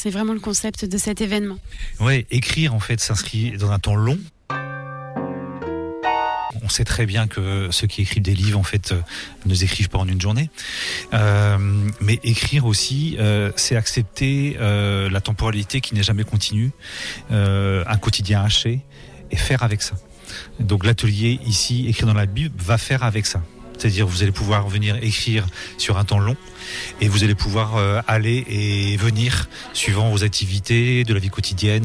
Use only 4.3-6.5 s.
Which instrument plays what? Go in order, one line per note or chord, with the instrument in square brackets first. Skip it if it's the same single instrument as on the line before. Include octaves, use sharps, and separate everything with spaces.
[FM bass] C#3 [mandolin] C5 C#5 G5 [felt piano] D6 A6
[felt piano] F#2 C4
[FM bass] E2 [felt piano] E4 A#4
[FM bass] D#1 [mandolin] D#5 F#5 C#6 [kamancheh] A5 A#5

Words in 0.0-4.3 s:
C'est vraiment le concept de cet événement. Ouais, écrire en fait s'inscrit dans un temps long.